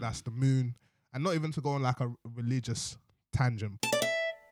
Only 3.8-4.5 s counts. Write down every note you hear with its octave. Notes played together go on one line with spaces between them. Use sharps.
A5
D5
E5